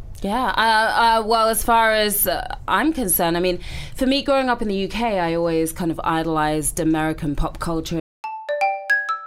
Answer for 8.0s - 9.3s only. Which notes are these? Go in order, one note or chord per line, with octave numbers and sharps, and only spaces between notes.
A5
D5
G5
G#6
E6